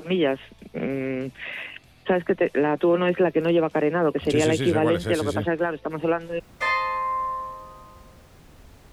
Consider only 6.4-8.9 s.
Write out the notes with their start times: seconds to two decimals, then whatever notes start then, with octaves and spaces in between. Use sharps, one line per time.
6.61 C5 D#5 A5 C6